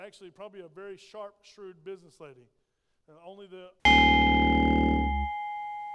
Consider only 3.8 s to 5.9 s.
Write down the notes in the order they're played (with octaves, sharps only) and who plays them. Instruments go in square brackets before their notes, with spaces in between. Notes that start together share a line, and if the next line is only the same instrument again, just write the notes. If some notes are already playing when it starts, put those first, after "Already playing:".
[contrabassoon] D#1 [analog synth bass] C#2 [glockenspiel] G#5 C7 G7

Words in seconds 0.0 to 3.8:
actually probably a very sharp, shrewd business lady. And only the,